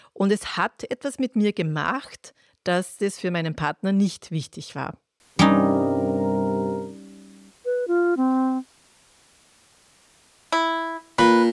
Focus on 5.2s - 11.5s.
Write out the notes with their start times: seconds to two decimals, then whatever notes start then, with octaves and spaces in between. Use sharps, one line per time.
5.39 G2 C3 G3 C#4 D#4 A#4
7.65 B4
7.88 F4
8.17 C4
10.52 E4
11.19 A#2 B4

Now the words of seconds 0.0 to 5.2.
und es hat etwas mit mir gemacht, dass das für meinen Partner nicht wichtig war.